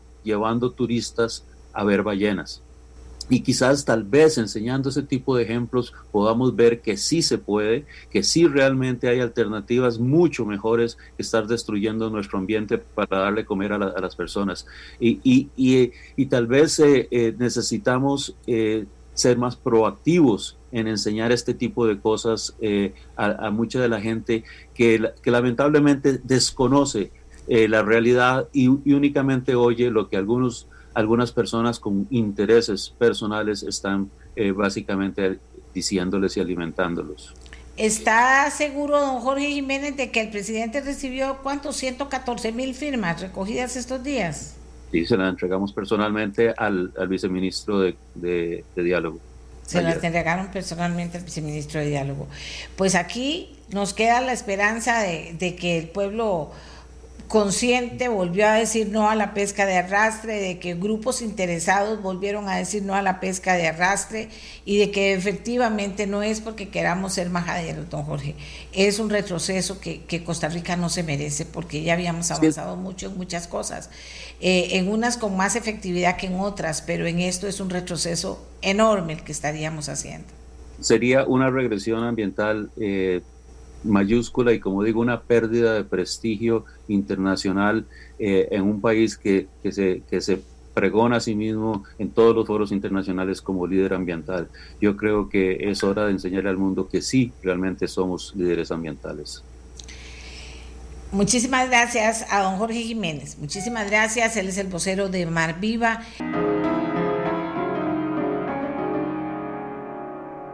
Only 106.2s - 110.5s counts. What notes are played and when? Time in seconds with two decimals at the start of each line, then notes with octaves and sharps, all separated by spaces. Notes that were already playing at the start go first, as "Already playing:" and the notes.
Already playing: E2 D#4
106.33 C#3 F3 G#3 D#4
106.64 E2 E4
106.94 C#3 F3 G#3
107.25 C#2 E4
107.56 C#3 F#3 F4
107.75 D#4
107.86 C#2 E4
108.17 C#3 F#3 D4
108.48 D2 C#4
108.63 D4
108.78 C#3 F#3 D#4
108.94 D4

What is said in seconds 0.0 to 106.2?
llevando turistas a ver ballenas y quizás tal vez enseñando ese tipo de ejemplos podamos ver que sí se puede, que sí realmente hay alternativas mucho mejores que estar destruyendo nuestro ambiente para darle comer a, las personas. Y, y, y, tal vez eh, eh, necesitamos eh, ser más proactivos en enseñar este tipo de cosas a, mucha de la gente que, que lamentablemente desconoce la realidad y, y únicamente oye lo que algunos algunas personas con intereses personales están eh, básicamente diciéndoles y alimentándolos. ¿Está seguro, don Jorge Jiménez, de que el presidente recibió cuántos 114 mil firmas recogidas estos días? Sí, se las entregamos personalmente al, viceministro de, Diálogo. Se las entregaron personalmente al viceministro de Diálogo. Pues aquí nos queda la esperanza de, de que el pueblo consciente volvió a decir no a la pesca de arrastre, de que grupos interesados volvieron a decir no a la pesca de arrastre y de que efectivamente no es porque queramos ser majaderos, don Jorge. Es un retroceso que, Costa Rica no se merece porque ya habíamos avanzado mucho en muchas cosas, eh, en unas con más efectividad que en otras, pero en esto es un retroceso enorme el que estaríamos haciendo. Sería una regresión ambiental. Eh, mayúscula y como digo, una pérdida de prestigio internacional eh, en un país que, que, se, que se pregona a sí mismo en todos los foros internacionales como líder ambiental. Yo creo que es hora de enseñarle al mundo que sí, realmente somos líderes ambientales. Muchísimas gracias a don Jorge Jiménez. Muchísimas gracias. Él es el vocero de Mar Viva